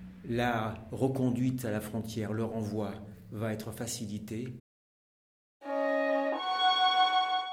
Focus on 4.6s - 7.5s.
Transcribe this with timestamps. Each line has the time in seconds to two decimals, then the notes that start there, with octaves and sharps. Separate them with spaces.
5.64 C#4 D#5
6.37 F#5 C#6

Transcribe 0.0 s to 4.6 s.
La reconduite à la frontière, le renvoi va être facilité.